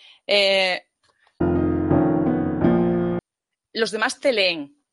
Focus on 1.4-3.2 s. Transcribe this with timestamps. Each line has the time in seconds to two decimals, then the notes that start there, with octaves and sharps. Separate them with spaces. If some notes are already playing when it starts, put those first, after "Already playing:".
Already playing: F1 F2 D#3 F4
1.55 D#4
1.90 F1 F2 D#3 C#4
2.26 B3
2.61 A#1 A#2 F3